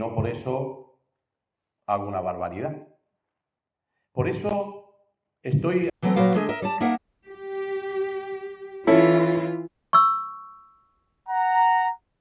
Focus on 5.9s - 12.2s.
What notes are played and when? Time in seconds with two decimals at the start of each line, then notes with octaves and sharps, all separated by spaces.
6.02 E3 F#3 A3 B3 C4
6.16 A#2 F#3 F#4 A#4 B4 F5
6.34 D3 G#3 A3 G#4 D#5
6.49 A#4 D#5 E5
6.62 G3 D5 A5
6.80 A#3 D#4 A#4 E5 F#5
7.26 G4
8.87 E3 C#4 E4 F4 A4
9.93 C#6 E6
11.29 F#5 A#5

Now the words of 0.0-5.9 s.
no por eso hago una barbaridad. Por eso estoy